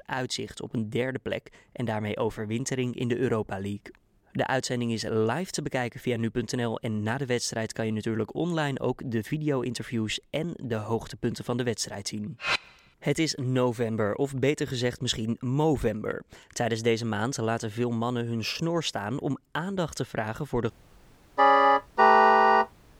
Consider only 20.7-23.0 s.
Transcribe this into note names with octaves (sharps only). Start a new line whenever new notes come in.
C#4 G#4 D5 B5
A3 G4 B4 A#5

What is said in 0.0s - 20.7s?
uitzicht op een derde plek en daarmee overwintering in de Europa League. De uitzending is live te bekijken via nu.nl en na de wedstrijd kan je natuurlijk online ook de video-interviews en de hoogtepunten van de wedstrijd zien. Het is november, of beter gezegd misschien Movember. Tijdens deze maand laten veel mannen hun snor staan om aandacht te vragen voor de